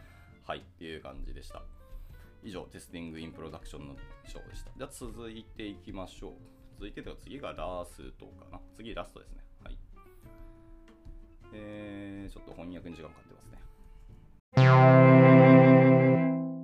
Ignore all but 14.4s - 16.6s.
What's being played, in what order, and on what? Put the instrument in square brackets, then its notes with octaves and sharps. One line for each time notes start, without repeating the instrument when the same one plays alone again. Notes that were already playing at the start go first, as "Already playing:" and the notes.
[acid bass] C3 [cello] E3 C4